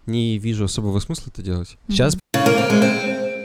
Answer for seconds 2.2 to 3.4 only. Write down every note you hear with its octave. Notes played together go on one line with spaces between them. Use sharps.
C#3
A#3
C4
G#3
C4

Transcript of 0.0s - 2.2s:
Не вижу особого смысла это делать. Сейчас, Мгм.